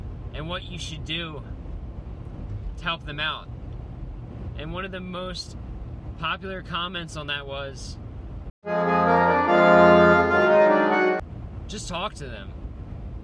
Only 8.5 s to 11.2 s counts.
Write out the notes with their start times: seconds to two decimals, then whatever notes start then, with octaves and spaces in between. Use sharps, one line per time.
8.65 F2 F3 G#3 G#4
8.86 G#3 G#4
9.06 A#3 A#4
9.27 D4 D5
9.47 F2 F3 G#3 F4 F5
10.29 G#2 D#3 F#3 F4 F5
10.49 D#4 D#5
10.69 D4 D5
10.90 F#4 F#5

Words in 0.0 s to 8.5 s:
and what you should do to help them out. And one of the most popular comments on that was